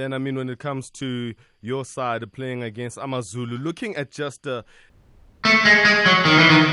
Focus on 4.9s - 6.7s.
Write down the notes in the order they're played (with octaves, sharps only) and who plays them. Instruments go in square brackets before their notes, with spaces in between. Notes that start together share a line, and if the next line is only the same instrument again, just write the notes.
[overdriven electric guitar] A3
G#3
G#3
F#3
D#3
E3
D#3